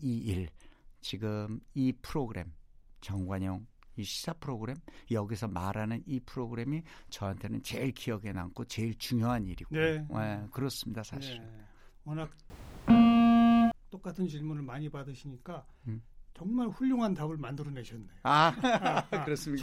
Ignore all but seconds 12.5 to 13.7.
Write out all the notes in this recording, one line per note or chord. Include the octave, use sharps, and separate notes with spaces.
A#3